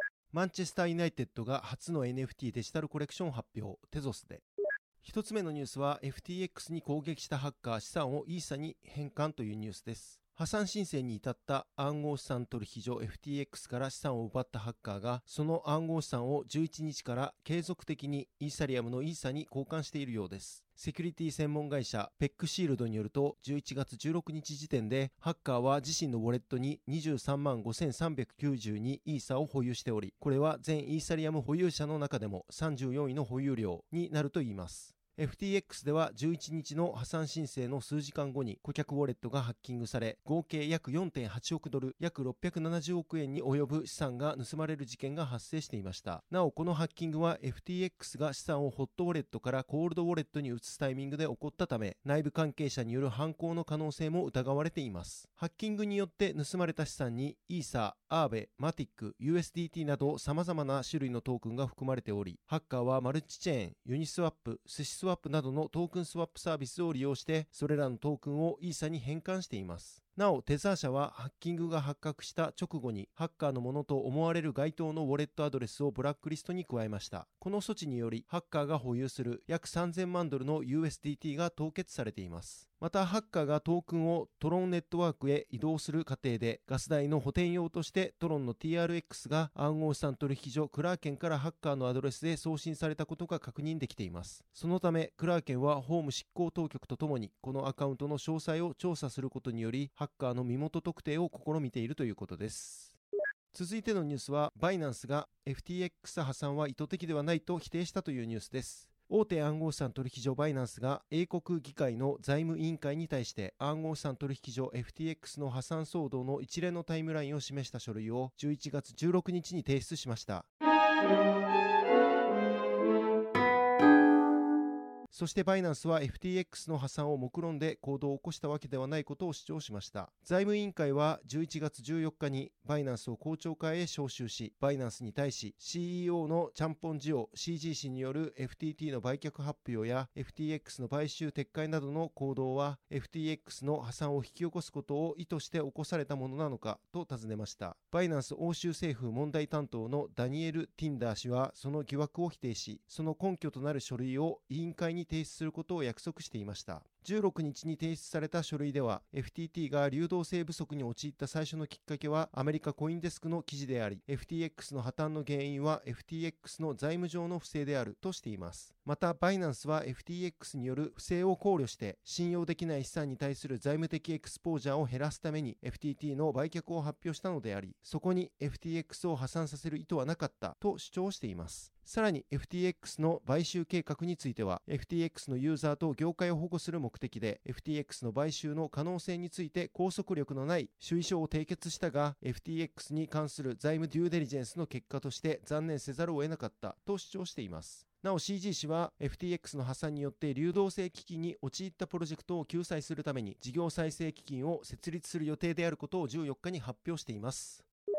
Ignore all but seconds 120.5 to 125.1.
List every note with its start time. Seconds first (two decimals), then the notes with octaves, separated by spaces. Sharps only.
120.63 D#4 G#5
121.05 G3 D#5
121.48 G4 G#4 G#5 A5
121.85 B3 C#4 F#4 A4 B4 F5
122.27 G#3 C5
122.80 A3 E4
123.35 B3 B4
123.79 D4 G#4 G5